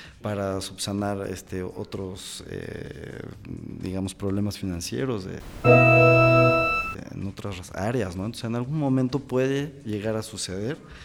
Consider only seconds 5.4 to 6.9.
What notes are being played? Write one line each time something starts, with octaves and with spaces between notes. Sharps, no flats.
B2 A#3 B3 E4 D#5 E6